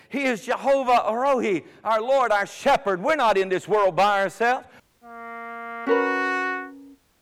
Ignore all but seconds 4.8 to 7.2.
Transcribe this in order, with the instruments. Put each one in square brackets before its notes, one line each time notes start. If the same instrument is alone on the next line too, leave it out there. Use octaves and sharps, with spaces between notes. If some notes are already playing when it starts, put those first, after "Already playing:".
[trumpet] A#3
[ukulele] C#4 A#4 B4 [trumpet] F#4